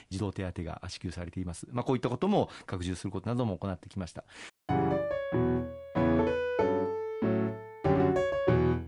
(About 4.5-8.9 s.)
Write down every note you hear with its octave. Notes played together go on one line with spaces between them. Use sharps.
F#2 C#3 E3 G3 F#5
D5
C#5
E2 B2 F#3
E2 C#3 E3 B3 C#5
A4
B4
G2 F#3 C#4 A4
A2 F#3 C#4
F#2 D3 G3 C#4 G4
G4
F#4
C#5
C#5
E2 B2 F#3